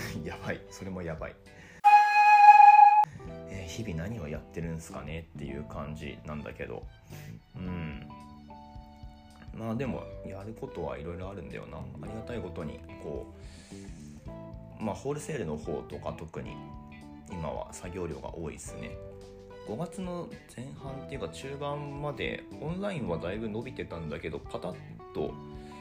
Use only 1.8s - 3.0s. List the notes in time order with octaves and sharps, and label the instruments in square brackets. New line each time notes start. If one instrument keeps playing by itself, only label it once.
[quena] G#5